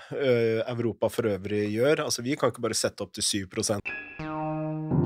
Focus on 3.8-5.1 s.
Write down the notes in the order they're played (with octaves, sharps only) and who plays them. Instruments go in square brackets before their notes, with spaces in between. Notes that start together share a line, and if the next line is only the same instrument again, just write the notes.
[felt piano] G#6 D#7 E7
[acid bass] D#3
[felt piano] G1 F2 C3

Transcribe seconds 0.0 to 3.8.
eh, Europa for øvrig gjør. Altså Vi kan ikke bare sette opp til 7